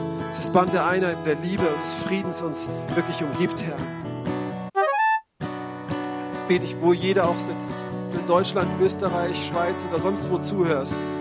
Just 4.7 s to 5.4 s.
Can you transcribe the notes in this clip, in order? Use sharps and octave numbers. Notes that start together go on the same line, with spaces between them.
G4
D#5
C#5
G#5
A5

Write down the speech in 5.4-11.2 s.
Das bete ich, wo jeder auch sitzt. In Deutschland, Österreich, Schweiz oder sonst wo zuhörst.